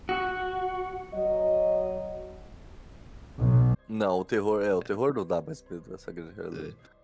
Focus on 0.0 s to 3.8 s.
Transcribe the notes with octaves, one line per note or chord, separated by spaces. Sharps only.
F#4
F#3 D#5
B1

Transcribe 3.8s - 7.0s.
Não, o terror, é, o terror não dá mais medo, essa grande realidade.